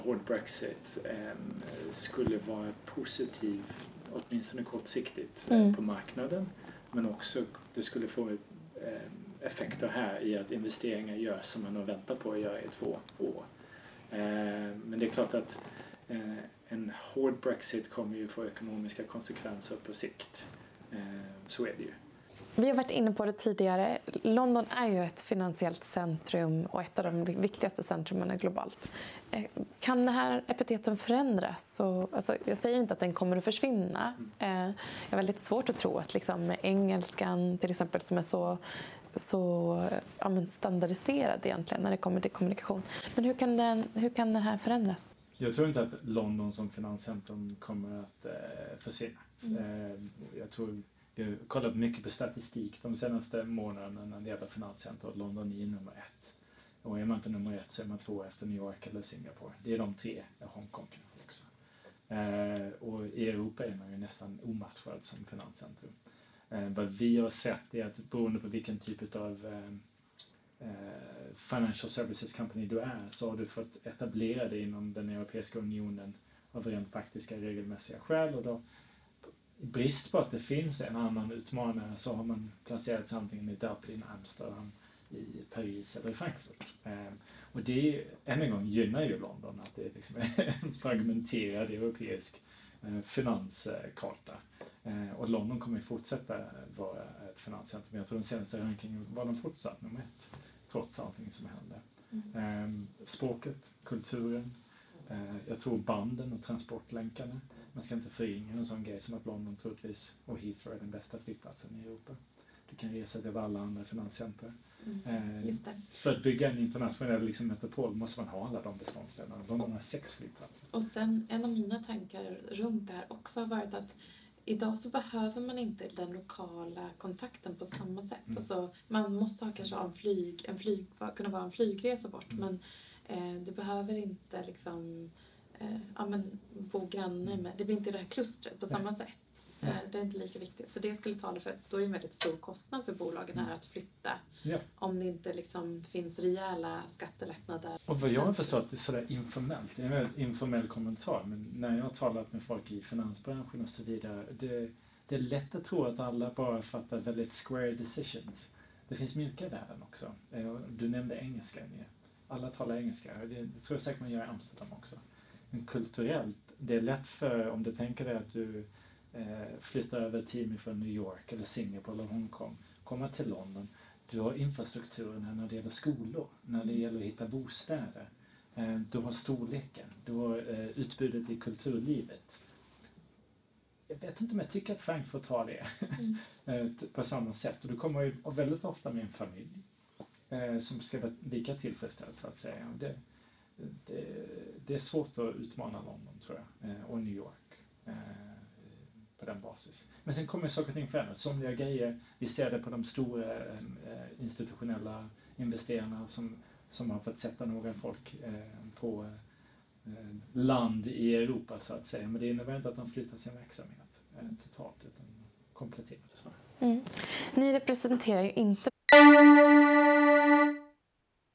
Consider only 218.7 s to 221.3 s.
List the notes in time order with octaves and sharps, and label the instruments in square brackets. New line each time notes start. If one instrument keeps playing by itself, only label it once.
[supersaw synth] D4 B6